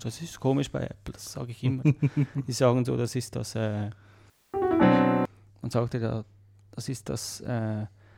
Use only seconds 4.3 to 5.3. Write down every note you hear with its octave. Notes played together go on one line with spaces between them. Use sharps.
G4
F#4
E4
B2 F#3 C4 D4